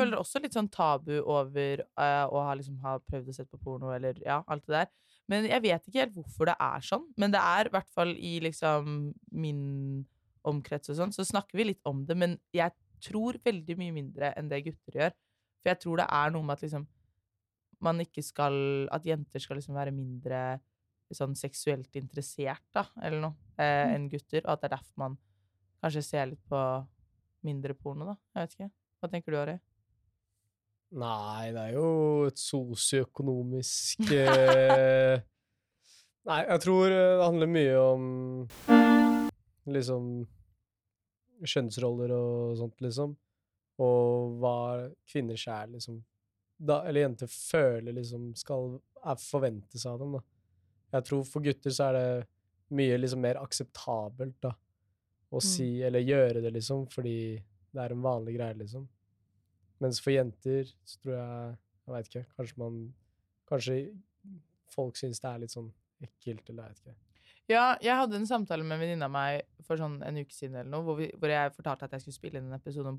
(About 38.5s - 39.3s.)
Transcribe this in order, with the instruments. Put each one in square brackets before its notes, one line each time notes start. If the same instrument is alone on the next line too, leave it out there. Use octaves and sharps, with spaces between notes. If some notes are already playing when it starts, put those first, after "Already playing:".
[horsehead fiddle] A#3 [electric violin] D4